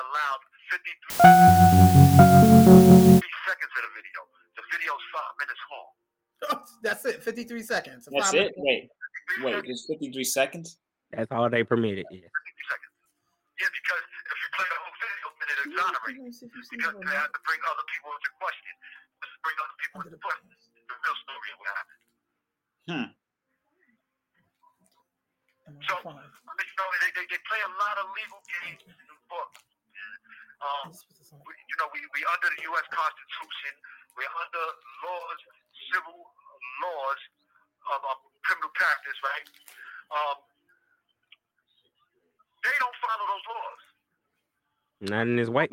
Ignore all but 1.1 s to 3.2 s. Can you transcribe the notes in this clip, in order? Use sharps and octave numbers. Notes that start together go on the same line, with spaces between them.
F5
F3 F#5
F#2
F#2
C#3
F#3 F5
A3
F#3
F#3